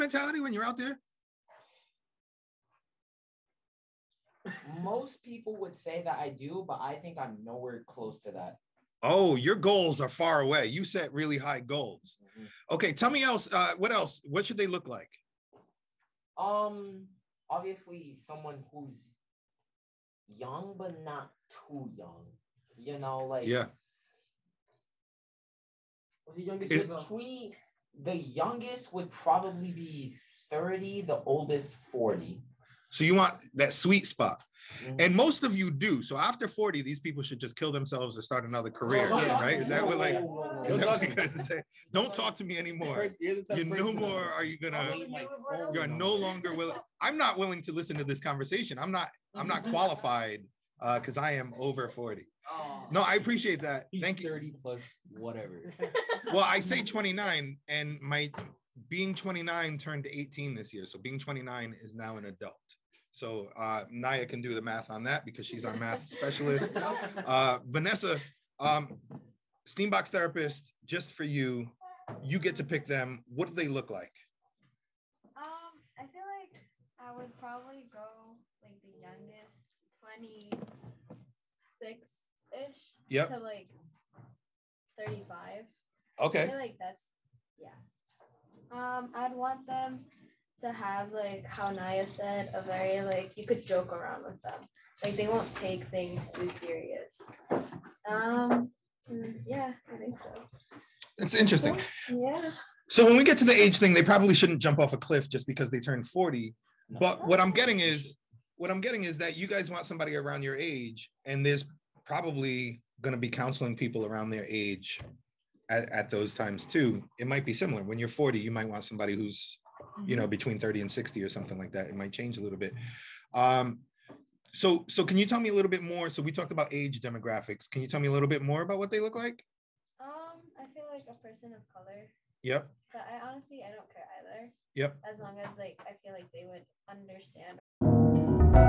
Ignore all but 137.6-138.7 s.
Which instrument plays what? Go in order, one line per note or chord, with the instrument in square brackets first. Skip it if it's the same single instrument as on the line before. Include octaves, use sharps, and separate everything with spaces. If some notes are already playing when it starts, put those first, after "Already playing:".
[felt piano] A1 D#2 D#3
D2
[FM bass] D#2
[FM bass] A#1 [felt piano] B2 E5 F#5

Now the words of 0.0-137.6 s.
mentality when you're out there? Most people would say that I do, but I think I'm nowhere close to that. Oh, your goals are far away. You set really high goals. Okay, tell me else. Uh, what else? What should they look like? Um, obviously, someone who's young but not too young. You know, like Yeah. The youngest Is- between the youngest would probably be 30, the oldest 40. So you want that sweet spot. Mhm. And most of you do. So after 40, these people should just kill themselves or start another career, Yeah. right? Is that what like Whoa, is Don't that talk what to you me. guys say? Don't talk to me anymore. You're the type You no more are you gonna I'll leave my phone you're no longer willing. I'm not willing to listen to this conversation. I'm not I'm not qualified uh because I am over 40. Oh. No, I appreciate that. Thank you. 30 plus whatever. Well, I say 29 and my being 29 turned 18 this year. So being 29 is now an adult. So uh Naya can do the math on that because she's our math specialist. Uh Vanessa, um STEAM Box therapist, just for you, you get to pick them. What do they look like? Um, I feel like I would probably go like the youngest, 26 ish Yep. to like 35. I Okay. feel like that's, yeah. Um, I'd want them to have like how Naya said, a very like you could joke around with them. Like they won't take things too serious. Um mm, yeah, I think so. It's interesting. Yeah. So when we get to the age thing, they probably shouldn't jump off a cliff just because they turn 40. But what I'm getting is what I'm getting is that you guys want somebody around your age, and there's probably going to be counseling people around their age at, at those times too. It might be similar. When you're 40, you might want somebody who's, you know, between 30 and 60 or something like that. It might change a little bit. Um, so so can you tell me a little bit more? So we talked about age demographics. Can you tell me a little bit more about what they look like? Um, I feel like a person of color. Yep. But I honestly I don't care either. Yep. As long as like I feel like they would understand